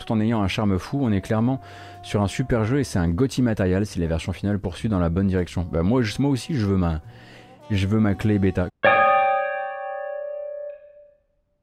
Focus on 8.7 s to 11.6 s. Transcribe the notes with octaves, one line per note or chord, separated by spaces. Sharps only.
C#5 D5 G5 D#6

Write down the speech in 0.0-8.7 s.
tout en ayant un charme fou. On est clairement sur un super jeu et c'est un Gotti Material si la version finale poursuit dans la bonne direction. Bah moi, moi aussi je veux ma, je veux ma clé bêta.